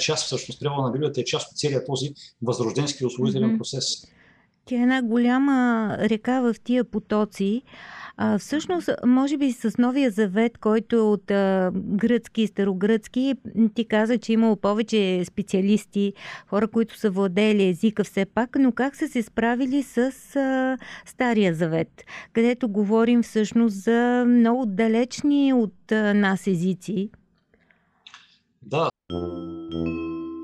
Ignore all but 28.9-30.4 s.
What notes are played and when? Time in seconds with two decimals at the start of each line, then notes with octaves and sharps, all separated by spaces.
29.10 F2 E4
29.71 E2 E4
29.86 C4